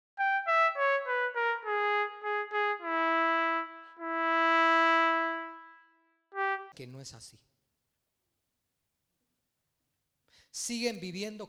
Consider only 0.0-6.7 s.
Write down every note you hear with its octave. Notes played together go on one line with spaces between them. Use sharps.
G5
E5
C#5
B4
A#4
G#4
G#4
G#4
E4
E4
G4